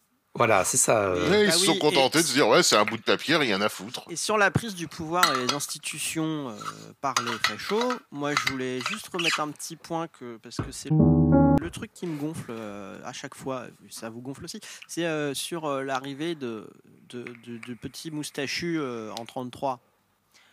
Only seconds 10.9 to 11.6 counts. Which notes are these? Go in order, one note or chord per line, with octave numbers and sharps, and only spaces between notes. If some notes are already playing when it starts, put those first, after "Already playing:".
Already playing: D#3
E2
C#4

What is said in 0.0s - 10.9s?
Voilà, c'est ça. Euh. ils bah se sont contentés de se dire ouais, c'est un bout de papier, rien à foutre. Et sur la prise du pouvoir et les institutions euh, par les fachos, moi je voulais juste remettre un petit point que parce que c'est